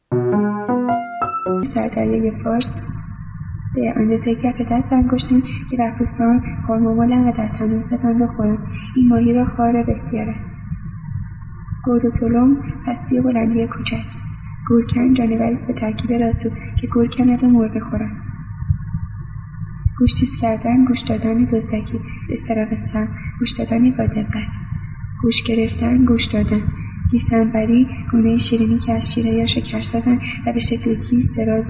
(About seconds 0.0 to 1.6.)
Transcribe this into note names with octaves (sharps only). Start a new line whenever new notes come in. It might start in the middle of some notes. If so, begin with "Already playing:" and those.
B2
G#3
B3
F5
E6
F#3